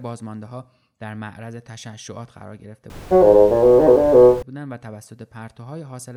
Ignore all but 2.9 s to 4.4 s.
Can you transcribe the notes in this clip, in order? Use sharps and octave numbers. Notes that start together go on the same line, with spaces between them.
F#3
G#2
G#2
A#2
B2
D#3
B2
D3
B2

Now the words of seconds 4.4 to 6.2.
بودند و توسط پرتوهای حاصل